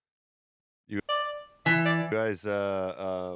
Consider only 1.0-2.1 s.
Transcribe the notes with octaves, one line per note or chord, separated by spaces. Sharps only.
D5
E3 E5
D5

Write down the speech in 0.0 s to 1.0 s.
You